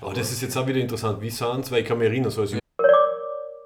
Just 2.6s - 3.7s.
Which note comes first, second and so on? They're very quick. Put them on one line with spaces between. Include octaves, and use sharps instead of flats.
A#4 C#5 D5 D6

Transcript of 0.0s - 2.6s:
Aber das ist jetzt auch wieder interessant. Wie sind weil ich kann mich erinnern, so als Ja.